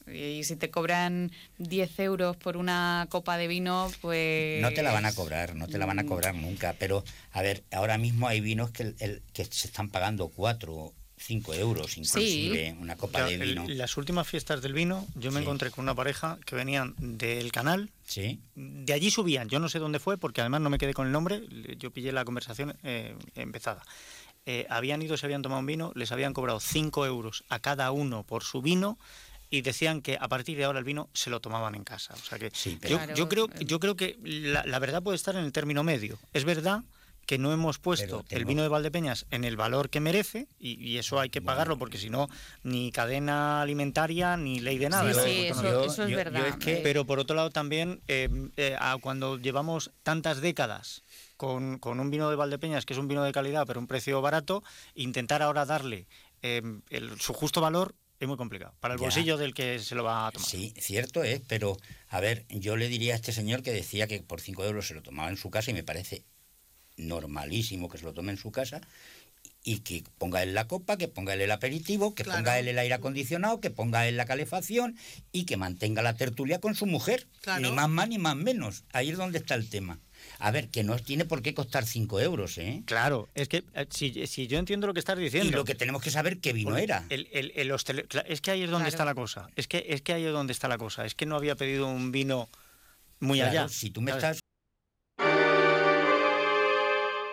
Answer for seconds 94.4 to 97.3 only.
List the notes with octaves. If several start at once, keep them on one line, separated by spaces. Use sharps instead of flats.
D#3 D4 F#4 G4 D5 F#5
G#4 C5 D5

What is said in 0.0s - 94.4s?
Y si te cobran 10 euros por una copa de vino, pues... No te la van a cobrar, no te la van a cobrar nunca. Pero, a ver, ahora mismo hay vinos que, el, que se están pagando 4 5 euros inclusive una copa de vino. las últimas fiestas del vino yo me encontré con una pareja que venían del canal. Sí. De allí subían, yo no sé dónde fue porque además no me quedé con el nombre, yo pillé la conversación eh, empezada. Eh, habían ido, se habían tomado un vino, les habían cobrado 5 euros a cada uno por su vino y decían que a partir de ahora el vino se lo tomaban en casa. O sea que yo, creo, yo creo que la, verdad puede estar en el término medio. Es verdad que no hemos puesto el vino de Valdepeñas en el valor que merece y, eso hay que pagarlo porque si no ni cadena alimentaria ni ley de nada. Sí, eso, es verdad. Pero por otro lado también eh, eh, cuando llevamos tantas décadas con, con, un vino de Valdepeñas, que es un vino de calidad, pero un precio barato, intentar ahora darle eh, su justo valor Es muy complicado. Para el Ya. bolsillo del que se lo va a tomar. Sí, cierto es, pero a ver, yo le diría a este señor que decía que por 5 euros se lo tomaba en su casa y me parece normalísimo que se lo tome en su casa y que ponga él la copa, que ponga él el aperitivo, que Claro. ponga él el aire acondicionado, que ponga él la calefacción y que mantenga la tertulia con su mujer. Claro. Ni más más ni más menos. Ahí es donde está el tema. A ver, que no tiene por qué costar 5 euros, ¿eh? Claro, es que eh, si, si yo entiendo lo que estás diciendo. Y lo que tenemos que saber qué vino era. El, el- el hostele- cla- es que ahí es donde Claro. está la cosa. Es que, es que ahí es donde está la cosa. Es que no había pedido un vino muy Claro, allá. si tú me ¿sabes?